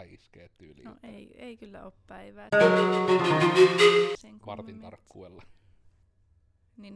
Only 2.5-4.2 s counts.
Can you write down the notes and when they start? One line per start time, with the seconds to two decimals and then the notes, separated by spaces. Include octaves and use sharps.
2.52 G#3
2.60 F#3 A#4
2.76 G#4
2.93 G#4
3.07 F#3 F#4
3.19 F3 F4
3.30 D#3
3.40 F3 F4
3.55 F#4
3.79 G#4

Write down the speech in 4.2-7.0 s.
sen Vartin tarkkuella. Niin